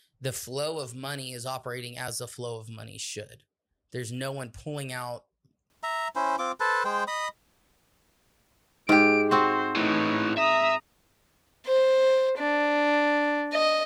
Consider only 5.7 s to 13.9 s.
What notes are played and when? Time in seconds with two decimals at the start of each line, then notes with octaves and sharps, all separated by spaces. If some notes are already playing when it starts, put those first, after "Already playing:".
5.83 E5 A#5
6.16 C#4 E4 C5
6.39 C4 F4 D6
6.60 A4 B4 C5 A5
6.85 G#3 C5 G5
7.08 D#5 B5 D#6
8.89 G#2 G4 D7
9.31 C4 F#4 C5
9.76 A2 E3 D#4 C#5
10.38 E5 A#5 D#6
11.67 C5
12.38 D4
13.53 D#5